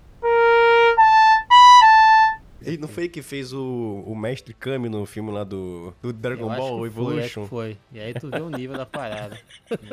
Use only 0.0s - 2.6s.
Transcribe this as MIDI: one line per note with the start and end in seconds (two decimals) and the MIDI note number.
0.25 0.92 70
0.99 1.36 81
1.51 1.82 83
1.82 2.30 81